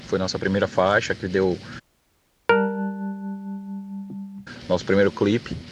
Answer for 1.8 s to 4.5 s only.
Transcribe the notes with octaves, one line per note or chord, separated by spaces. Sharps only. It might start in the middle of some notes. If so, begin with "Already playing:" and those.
G3 A#4 A5 F#6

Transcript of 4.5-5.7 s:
nosso primeiro clipe.